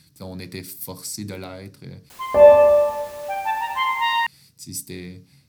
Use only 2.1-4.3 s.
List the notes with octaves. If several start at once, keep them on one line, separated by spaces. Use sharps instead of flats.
C6
D5 A5
G5
A5
A#5
C6
A#5